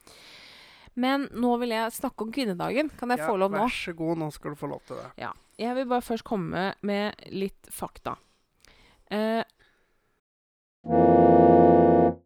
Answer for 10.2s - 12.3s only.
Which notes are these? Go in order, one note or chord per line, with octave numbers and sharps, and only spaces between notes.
F2 E3 A#3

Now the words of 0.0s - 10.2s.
Men nå vil jeg snakke om kvinnedagen. Kan jeg Ja, få lov nå? Vær så god, nå skal du få lov til det. Ja. Jeg vil bare først komme med litt fakta. Eh,